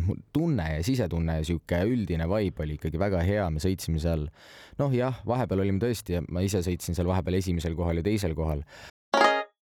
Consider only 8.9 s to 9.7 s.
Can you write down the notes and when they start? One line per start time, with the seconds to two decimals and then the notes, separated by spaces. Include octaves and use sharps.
9.14 C#4
9.17 A#4
9.21 G#4
9.24 D#5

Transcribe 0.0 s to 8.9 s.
tunne ja sisetunne ja sihuke üldine vibe oli ikkagi väga hea, me sõitsime seal. noh, jah, vahepeal olime tõesti, ma ise sõitsin seal vahepeal esimesel kohal ja teisel kohal,